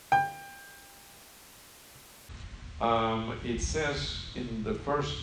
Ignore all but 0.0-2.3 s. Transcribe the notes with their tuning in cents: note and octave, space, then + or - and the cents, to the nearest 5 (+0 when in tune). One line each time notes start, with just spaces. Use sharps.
G5 +25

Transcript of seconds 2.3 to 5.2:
um, it says in the first